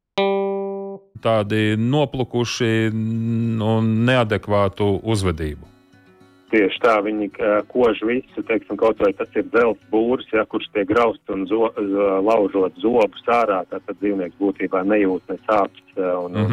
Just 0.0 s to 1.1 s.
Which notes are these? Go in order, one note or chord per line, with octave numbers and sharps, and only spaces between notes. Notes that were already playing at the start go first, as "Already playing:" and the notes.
G3